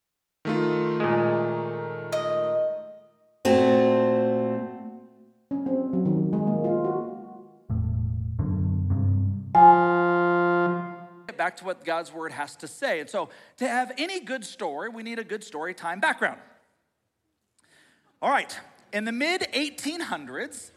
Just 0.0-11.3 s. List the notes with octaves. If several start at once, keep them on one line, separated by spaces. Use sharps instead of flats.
D#3 A3 F4
A#2 G#3
D#5
A#2 A3 C4 F#4
C#4
C4
F#3
D#3
G#3
A#3
F4
F#4
E1 A2
F#2 B2 D3
G2 C3
F3 G#5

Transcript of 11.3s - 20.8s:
it back to what God's word has to say. And so, to have any good story, we need a good story time background. All right. In the mid 1800s,